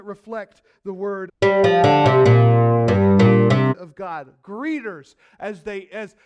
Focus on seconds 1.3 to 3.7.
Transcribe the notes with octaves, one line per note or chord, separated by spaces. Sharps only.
G3
F3
D3
C3
A#2
G2
A#2
C3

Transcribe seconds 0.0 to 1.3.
reflect the Word